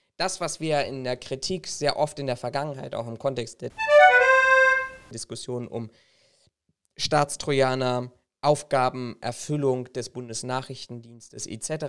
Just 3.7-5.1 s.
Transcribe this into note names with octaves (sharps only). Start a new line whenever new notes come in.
A5
D5
F#5
B4
C5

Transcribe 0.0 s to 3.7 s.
das, was wir in der Kritik sehr oft in der Vergangenheit, auch im Kontext der